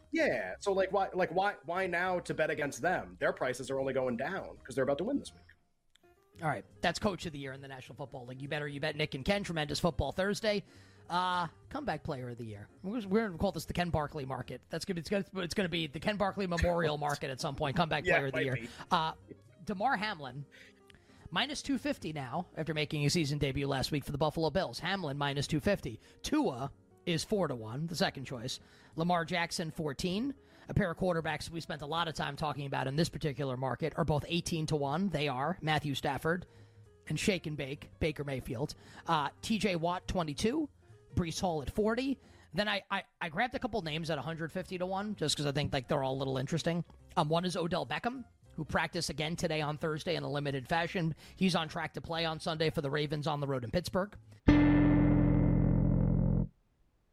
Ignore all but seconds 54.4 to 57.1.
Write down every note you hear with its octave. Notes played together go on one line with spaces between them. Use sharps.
F1 G#2 D4